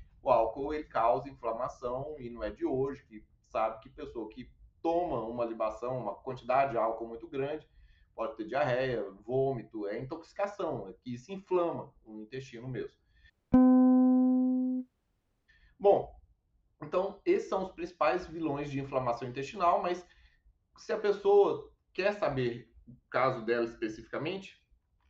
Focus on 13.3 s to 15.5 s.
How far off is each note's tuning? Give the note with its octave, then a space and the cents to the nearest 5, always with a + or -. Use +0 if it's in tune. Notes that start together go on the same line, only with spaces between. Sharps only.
C4 -45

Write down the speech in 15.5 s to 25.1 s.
Bom, então, esses são os principais vilões de inflamação intestinal, mas se a pessoa quer saber o caso dela especificamente,